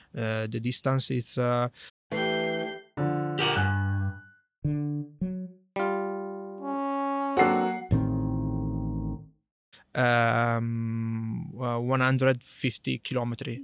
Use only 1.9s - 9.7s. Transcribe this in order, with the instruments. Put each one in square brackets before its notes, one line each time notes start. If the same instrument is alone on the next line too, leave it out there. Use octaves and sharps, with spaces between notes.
[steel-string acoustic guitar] E3 [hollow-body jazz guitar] A3 [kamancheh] D4 G4 [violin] G6 C7
[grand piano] D3 F3
[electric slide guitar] G4 A#4 F#5
[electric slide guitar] G2 [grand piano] G#5 F#6
[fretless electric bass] D3
F#3
[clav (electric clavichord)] G3 F4
[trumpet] C#4
[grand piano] F#3 A#3 F#4 [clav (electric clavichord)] C4 D4 A4 [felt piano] F#5 C7
[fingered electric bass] A1 A2 D#3 C4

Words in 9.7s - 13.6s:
um, 150 kilometers.